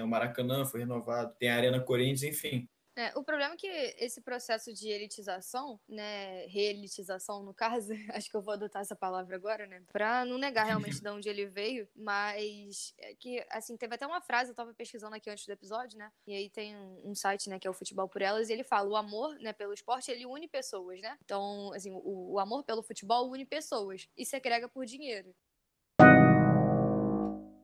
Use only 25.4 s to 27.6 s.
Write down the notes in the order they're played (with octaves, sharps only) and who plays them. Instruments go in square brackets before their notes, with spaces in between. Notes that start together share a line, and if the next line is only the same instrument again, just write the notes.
[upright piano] G#1 [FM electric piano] C3 E3 G3 [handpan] D#5 F#5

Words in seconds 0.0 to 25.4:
O Maracanã foi renovado, tem a Arena Corinthians, enfim. É, o problema é que esse processo de elitização, né, reelitização no caso, acho que eu vou adotar essa palavra agora, né, pra não negar realmente de onde ele veio, mas é que, assim, teve até uma frase, eu tava pesquisando aqui antes do episódio, né, e aí tem um, site, né, que é o Futebol por Elas, e ele fala, o amor, né, pelo esporte, ele une pessoas, né, então, assim, o, o amor pelo futebol une pessoas e segrega por dinheiro.